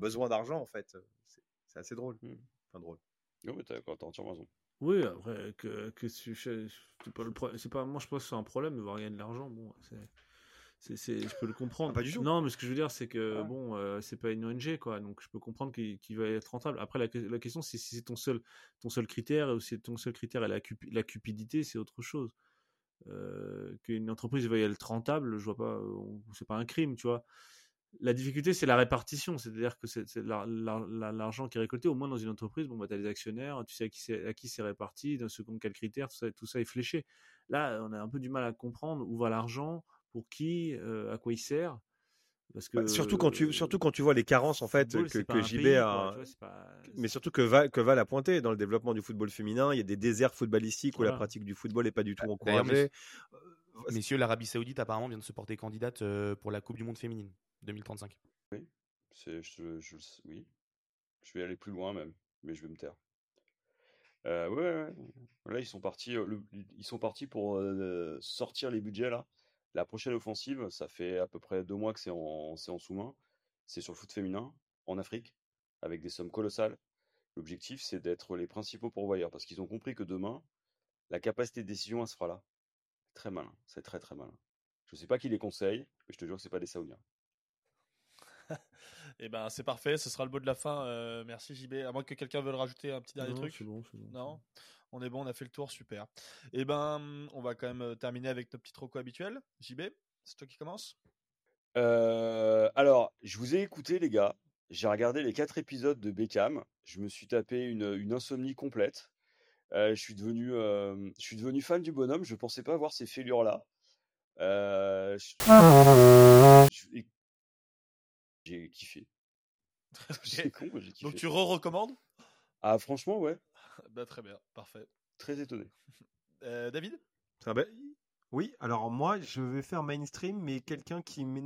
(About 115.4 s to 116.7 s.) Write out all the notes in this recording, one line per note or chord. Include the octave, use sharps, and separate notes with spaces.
A3
E3
C#3
C#3
B2
C#3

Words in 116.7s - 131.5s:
j'ai kiffé. Donc tu re-recommandes? Ah franchement ouais. bah très bien, parfait. Très étonné. Euh, David? Oui, alors moi je vais faire mainstream, mais quelqu'un qui